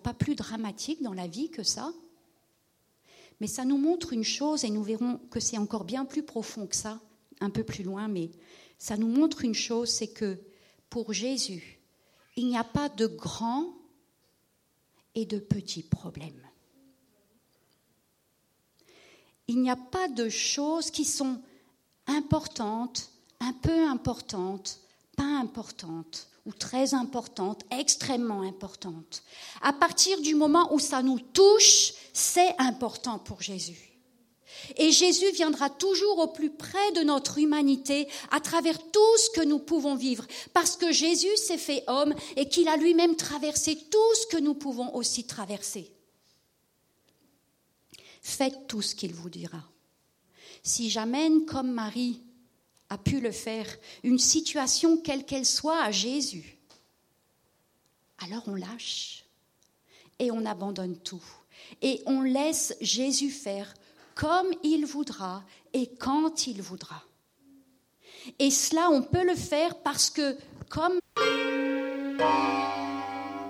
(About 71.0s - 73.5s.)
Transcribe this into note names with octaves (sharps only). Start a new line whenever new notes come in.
C#4 A4 A#4 C5 D6
G2 B4 D#5 A#5